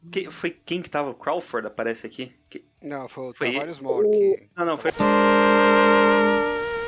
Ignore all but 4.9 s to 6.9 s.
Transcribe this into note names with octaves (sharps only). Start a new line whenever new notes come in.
G#3 D4 A#4 C5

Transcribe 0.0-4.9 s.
que- foi quem que tava? O Crawford aparece aqui? Que- Não, foi o Foi Tavares Moore. Que... Não, não, foi.